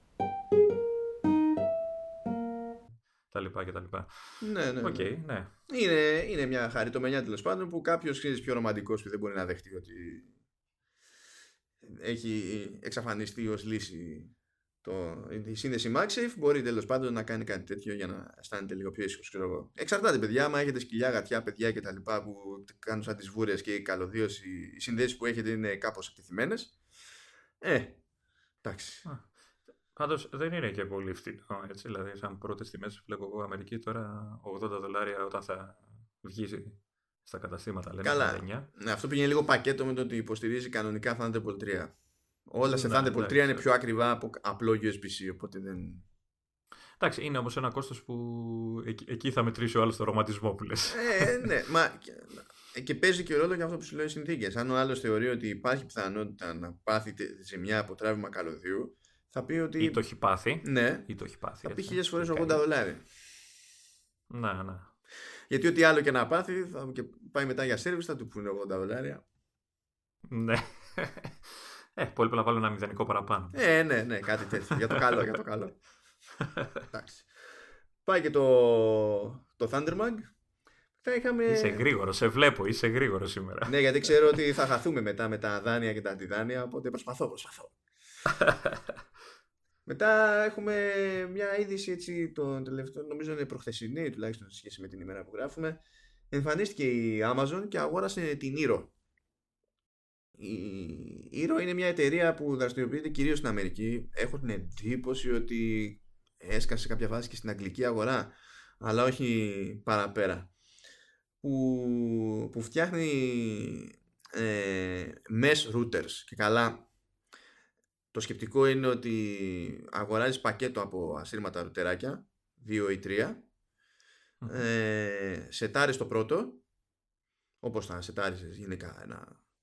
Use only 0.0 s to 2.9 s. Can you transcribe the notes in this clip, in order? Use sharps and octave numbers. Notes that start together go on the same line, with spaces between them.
G5
G#4
A#4
D#4
E5
A#3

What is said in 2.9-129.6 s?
τα λοιπά και τα λοιπά. Ναι, ναι. Okay, ναι. Είναι, είναι μια χαριτομενιά τέλος πάντων που κάποιος πιο ρομαντικός που δεν μπορεί να δεχτεί ότι έχει εξαφανιστεί ως λύση το, η σύνδεση MagSafe μπορεί τέλος πάντων να κάνει κάτι τέτοιο για να αισθάνεται λίγο πιο ήσυχος. Εξαρτάται, παιδιά. Άμα έχετε σκυλιά, γατιά, παιδιά κτλ. που κάνουν σαν τις βούρες και καλωδίως οι συνδέσεις που έχετε είναι κάπως εκτεθειμένε. Ε, εντάξει. Πάντως δεν είναι και πολύ φτηνό. Έτσι, δηλαδή, σαν πρώτες τιμές βλέπω εγώ Αμερική τώρα 80 δολάρια όταν θα βγει στα καταστήματα. Λέμε Καλά. Ναι, αυτό πήγαινε λίγο πακέτο με το ότι υποστηρίζει κανονικά Thunderbolt 3. Όλα σε Thunderbolt 3 είναι πιο ακριβά από απλό USB-C, οπότε δεν... Εντάξει, είναι όμως ένα κόστος που εκεί, θα μετρήσει ο άλλος το ρομαντισμό που λες. Ε, ναι, μα και παίζει και ρόλος για αυτό που σου λέω οι συνθήκες. Αν ο άλλος θεωρεί ότι υπάρχει πιθανότητα να πάθει ζημιά από τράβημα καλωδίου, θα πει ότι. ή το έχει πάθει. Ναι, ή το έχει πάθει. Θα πει χίλιες φορές 80 δολάρια. Να, ναι. Γιατί ό,τι άλλο και να πάθει, θα και πάει μετά για σερβις, θα του πούνε 80 δολάρια. Ναι. Ε, πολύ να βάλω ένα μηδενικό παραπάνω. Ε, ναι, ναι, κάτι τέτοιο. για το καλό, για το καλό. Εντάξει. Πάει και το, το Thundermag. Θα είχαμε... Είσαι γρήγορος, σε βλέπω, είσαι γρήγορος σήμερα. ναι, γιατί ξέρω ότι θα χαθούμε μετά με τα δάνεια και τα αντιδάνεια, οπότε προσπαθώ, προσπαθώ. Μετά έχουμε μια είδηση έτσι τον τελευταίο, νομίζω είναι προχθεσινή τουλάχιστον σε σχέση με την ημέρα που γράφουμε. Εμφανίστηκε η Amazon και αγόρασε την Eero. Η Hero είναι μια εταιρεία που δραστηριοποιείται κυρίως στην Αμερική. Έχω την εντύπωση ότι έσκασε κάποια φάση και στην αγγλική αγορά, αλλά όχι παραπέρα. Που, που φτιάχνει ε, mesh routers και καλά το σκεπτικό είναι ότι αγοράζεις πακέτο από ασύρματα ρούτεράκια 2 ή 3 mm-hmm. ε, σετάρεις το πρώτο όπως θα σετάριζες γενικά ένα